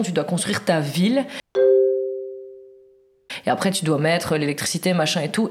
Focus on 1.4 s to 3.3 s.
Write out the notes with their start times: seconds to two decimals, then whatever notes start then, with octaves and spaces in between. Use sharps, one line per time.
1.55 G4 C5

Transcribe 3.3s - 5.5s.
et après tu dois mettre l'électricité, machin et tout.